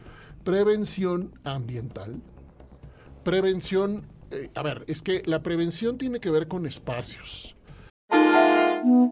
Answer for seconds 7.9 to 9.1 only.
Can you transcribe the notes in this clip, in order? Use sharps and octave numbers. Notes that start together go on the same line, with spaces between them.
G#3 A#3 D#4 F4 A4 A5
E5 F#5 A5
E5
B3